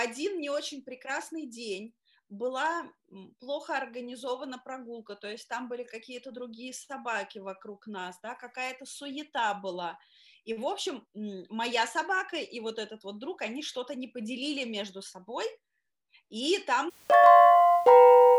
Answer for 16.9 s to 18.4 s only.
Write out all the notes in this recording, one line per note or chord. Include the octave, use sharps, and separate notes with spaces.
D5 F5 C#6 A6
F5 C6
B4 G5 A#5 B5